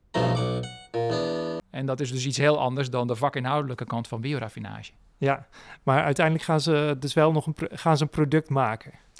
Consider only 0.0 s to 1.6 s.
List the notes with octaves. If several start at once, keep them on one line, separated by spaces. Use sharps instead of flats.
B1 G2 B2 F3 A3 A#5
B1 F#5 D6
F#5
A#2
E2 B3 D4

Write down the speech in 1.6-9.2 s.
En dat is dus iets heel anders dan de vakinhoudelijke kant van bioraffinage. Ja, maar uiteindelijk gaan ze dus wel nog een, gaan ze een product maken.